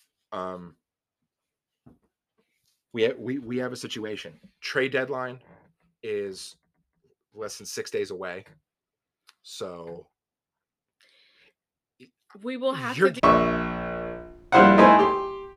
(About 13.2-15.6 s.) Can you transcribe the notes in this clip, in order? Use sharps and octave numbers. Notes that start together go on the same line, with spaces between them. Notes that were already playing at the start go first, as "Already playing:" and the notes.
A#1 E5 C#6
A#1 G3 E4 C5 F5 F#5
A3 D#4 E4 B4 C5 G#5
G4 C6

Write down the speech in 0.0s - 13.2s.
Um, we ha- we we have a situation. Trade deadline is less than six days away. So We will have you're to.